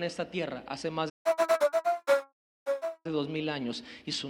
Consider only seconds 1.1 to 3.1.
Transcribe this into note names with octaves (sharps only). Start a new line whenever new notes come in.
E5
E5
E5
D5
E5
F5
C#5
C#5
E5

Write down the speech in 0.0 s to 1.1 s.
esta tierra hace más